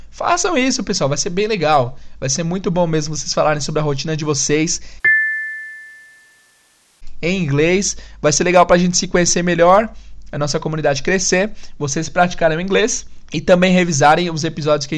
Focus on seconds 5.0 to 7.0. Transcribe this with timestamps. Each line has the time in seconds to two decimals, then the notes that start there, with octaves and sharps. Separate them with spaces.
5.05 A6 C7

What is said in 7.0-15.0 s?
em inglês. Vai ser legal pra gente se conhecer melhor, a nossa comunidade crescer, vocês praticarem o inglês e também revisarem os episódios que a